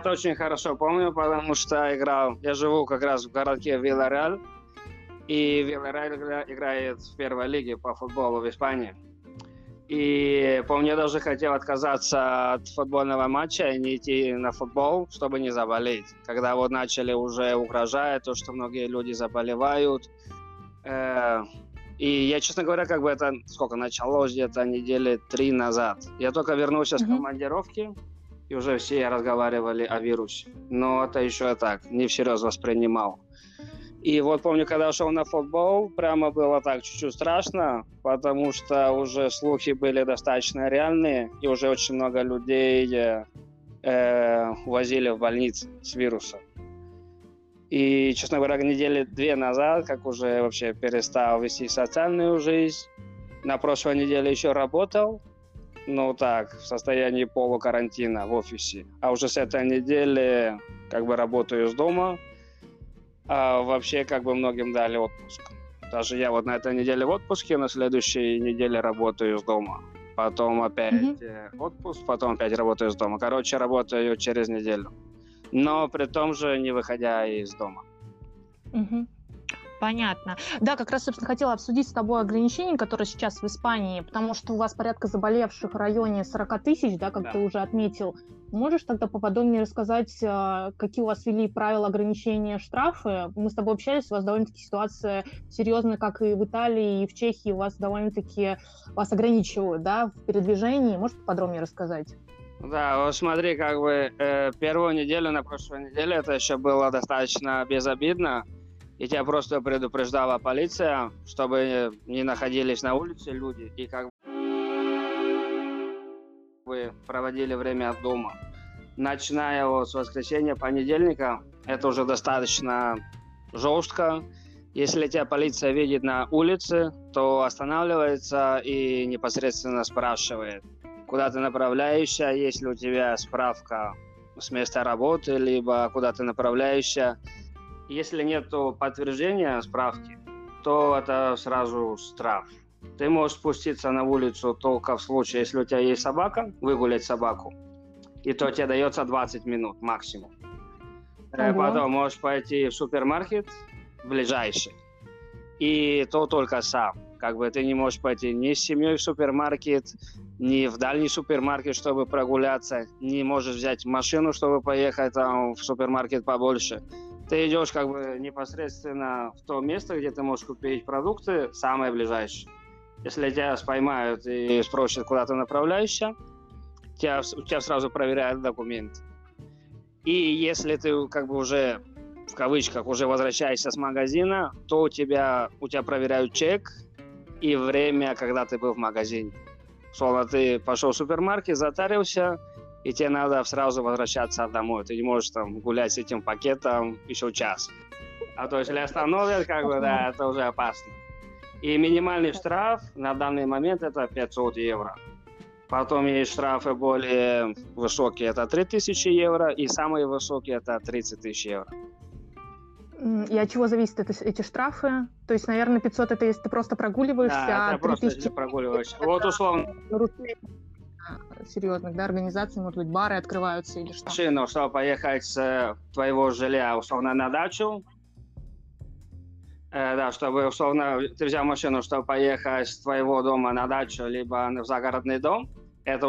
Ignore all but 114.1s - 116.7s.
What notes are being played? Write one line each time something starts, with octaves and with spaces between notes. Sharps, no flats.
C#4 E4 G4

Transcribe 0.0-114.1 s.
это очень хорошо помню, потому что играл, я живу как раз в городке Виллареаль, и Виллареаль играет в первой лиге по футболу в Испании. И помню, я даже хотел отказаться от футбольного матча и не идти на футбол, чтобы не заболеть. Когда вот начали уже угрожать, то, что многие люди заболевают. Э, и я, честно говоря, как бы это сколько началось где-то недели три назад. Я только вернулся mm-hmm. с командировки, и уже все разговаривали о вирусе. Но это еще так, не всерьез воспринимал. И вот помню, когда шел на футбол, прямо было так чуть-чуть страшно, потому что уже слухи были достаточно реальные, и уже очень много людей э, возили в больницы с вирусом. И, честно говоря, недели две назад, как уже вообще перестал вести социальную жизнь, на прошлой неделе еще работал, ну так, в состоянии полукарантина в офисе. А уже с этой недели как бы работаю из дома, а вообще как бы многим дали отпуск. Даже я вот на этой неделе в отпуске, на следующей неделе работаю из дома. Потом опять mm-hmm. отпуск, потом опять работаю из дома. Короче, работаю через неделю. Но при том же не выходя из дома. Mm-hmm. Понятно. Да, как раз, собственно, хотела обсудить с тобой ограничения, которые сейчас в Испании, потому что у вас порядка заболевших в районе 40 тысяч, да, как да. ты уже отметил. Можешь тогда поподробнее рассказать, э, какие у вас ввели правила ограничения штрафы? Мы с тобой общались, у вас довольно-таки ситуация серьезная, как и в Италии, и в Чехии. У вас довольно-таки вас ограничивают да, в передвижении. Можешь поподробнее рассказать? Да, вот смотри, как бы э, первую неделю на прошлой неделе это еще было достаточно безобидно. И тебя просто предупреждала полиция, чтобы не находились на улице люди и как